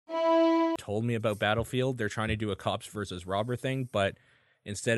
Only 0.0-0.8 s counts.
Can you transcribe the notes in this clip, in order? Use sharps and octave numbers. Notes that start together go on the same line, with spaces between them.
E4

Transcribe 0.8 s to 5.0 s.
told me about Battlefield, they're trying to do a cops versus robber thing, but instead